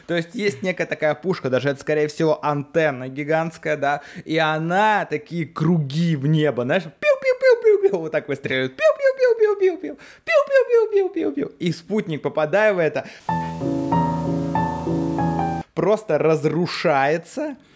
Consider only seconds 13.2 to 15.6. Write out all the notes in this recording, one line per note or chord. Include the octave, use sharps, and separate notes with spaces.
E2 A5
C#3 E3
E2 A#5
C#3 E3
E2 A5
C#3 E3
E2 G#5
G5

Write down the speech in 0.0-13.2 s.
То есть есть некая такая пушка, даже это, скорее всего, антенна гигантская, да, и она такие круги в небо, знаешь, пиу-пиу-пиу-пиу-пиу, вот так пиу-пиу-пиу-пиу-пиу-пиу, пиу-пиу-пиу-пиу-пиу, и спутник, попадая в это,